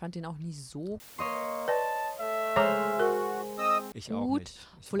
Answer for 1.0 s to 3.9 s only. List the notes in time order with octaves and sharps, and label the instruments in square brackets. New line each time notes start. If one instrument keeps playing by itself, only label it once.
[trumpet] A#3 [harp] C#5 D#5 C6
[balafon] B4 D5 [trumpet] A5
[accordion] A3 [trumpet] E5
[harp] G#3 C5 F6 [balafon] C#5 A#5 D6
[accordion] F#4 [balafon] A#4
[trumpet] C4 [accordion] D#5 D#6 E6